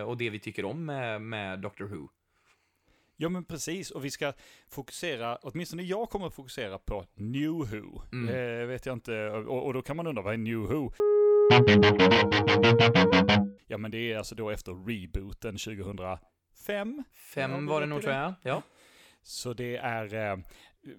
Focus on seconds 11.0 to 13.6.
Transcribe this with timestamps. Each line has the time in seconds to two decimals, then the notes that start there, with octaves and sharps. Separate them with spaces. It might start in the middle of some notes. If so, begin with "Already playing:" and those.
Already playing: G#4
11.51 B2
11.68 G#2
11.83 G#2
11.99 F#2 A#4
12.11 A#2
12.15 G#2
12.32 G#2
12.48 G#2
12.64 A#2
12.80 A#2
12.96 F#2 B4
13.03 A#4
13.10 F#2 B4
13.29 G#2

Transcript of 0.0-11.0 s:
och det vi tycker om med, med Doctor Who. Ja men precis, och vi ska fokusera, åtminstone jag kommer att fokusera på New Who. Det vet jag inte, och, och då kan man undra vad är New Who?